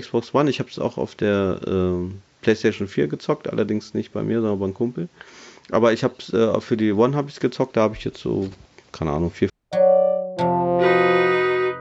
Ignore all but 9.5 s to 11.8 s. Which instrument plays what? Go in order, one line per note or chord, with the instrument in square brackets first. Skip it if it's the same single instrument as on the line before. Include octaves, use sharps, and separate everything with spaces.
[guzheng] F#3 [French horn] D5
[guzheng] F2 C3 [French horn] F3 [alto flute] A5
[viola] D#4 B4 [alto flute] F#4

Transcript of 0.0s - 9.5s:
Xbox One, ich habe es auch auf der äh, PlayStation 4 gezockt, allerdings nicht bei mir, sondern beim Kumpel. Aber ich habe äh, für die One habe ich gezockt, da habe ich jetzt so, keine Ahnung, vier,